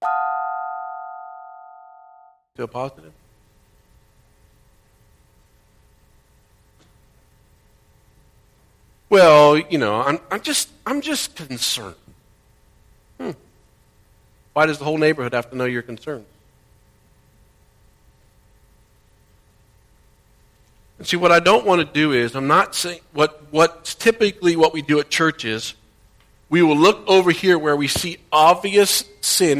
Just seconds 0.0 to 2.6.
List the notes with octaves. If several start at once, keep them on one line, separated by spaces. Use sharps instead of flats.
F5 F#5 A5 D#6 F6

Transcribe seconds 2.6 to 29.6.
to a positive? Well, you know, I'm, I'm just, I'm just concerned. Hmm. Why does the whole neighborhood have to know you're concerned? And see, what I don't want to do is, I'm not saying, what, what's typically what we do at church is, we will look over here where we see obvious sin